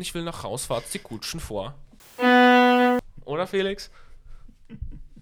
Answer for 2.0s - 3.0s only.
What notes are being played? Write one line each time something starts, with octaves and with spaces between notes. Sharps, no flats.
B3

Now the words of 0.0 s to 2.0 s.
Ich will nach Haus, fahrt die Kutschen vor.